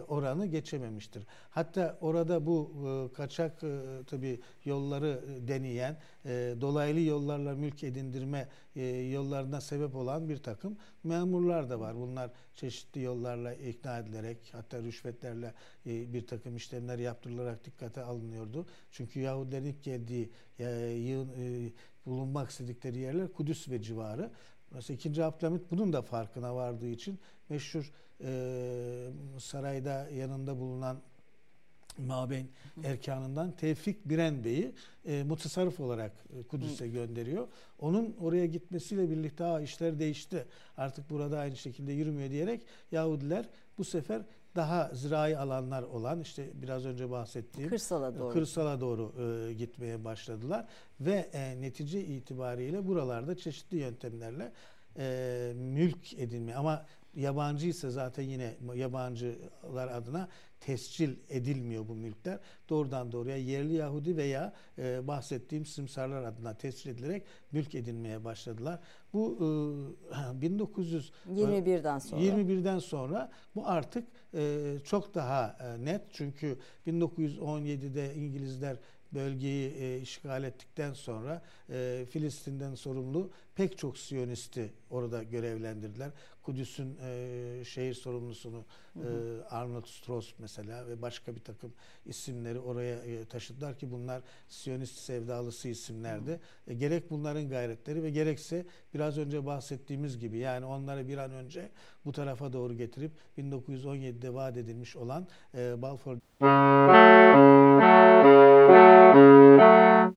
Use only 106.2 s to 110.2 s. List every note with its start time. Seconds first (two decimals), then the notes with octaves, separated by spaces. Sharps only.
106.43 C#3
106.88 F#3 A3
107.33 C#3
107.78 F#3 A3
108.23 C#3
108.68 F#3 A3
109.13 C#3
109.58 F#3 A3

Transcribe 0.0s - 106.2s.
oranı geçememiştir. Hatta orada bu e, kaçak e, tabi yolları deneyen, e, dolaylı yollarla mülk edindirme e, yollarına sebep olan bir takım memurlar da var. Bunlar çeşitli yollarla ikna edilerek hatta rüşvetlerle e, bir takım işlemler yaptırılarak dikkate alınıyordu. Çünkü Yahudilerin ilk geldiği e, yığın, e, bulunmak istedikleri yerler Kudüs ve civarı. Mesela 2. Abdülhamit bunun da farkına vardığı için meşhur e, sarayda yanında bulunan Mabeyn erkanından Tevfik Biren Bey'i e, mutasarrıf olarak e, Kudüs'e gönderiyor. Onun oraya gitmesiyle birlikte ha işler değişti. Artık burada aynı şekilde yürümüyor diyerek Yahudiler bu sefer daha zirai alanlar olan işte biraz önce bahsettiğim kırsala doğru, kırsala doğru e, gitmeye başladılar ve e, netice itibariyle buralarda çeşitli yöntemlerle e, mülk edinme ama yabancı ise zaten yine yabancılar adına tescil edilmiyor bu mülkler. Doğrudan doğruya yerli Yahudi veya e, bahsettiğim simsarlar adına tescil edilerek mülk edinmeye başladılar. Bu e, 1921'den sonra 21'den sonra bu artık e, çok daha e, net çünkü 1917'de İngilizler bölgeyi e, işgal ettikten sonra e, Filistin'den sorumlu pek çok Siyonisti orada görevlendirdiler. Kudüs'ün e, şehir sorumlusunu hı hı. E, Arnold Strauss mesela ve başka bir takım isimleri oraya e, taşıdılar ki bunlar Siyonist sevdalısı isimlerdi. E, gerek bunların gayretleri ve gerekse biraz önce bahsettiğimiz gibi yani onları bir an önce bu tarafa doğru getirip 1917'de vaat edilmiş olan e, Balfour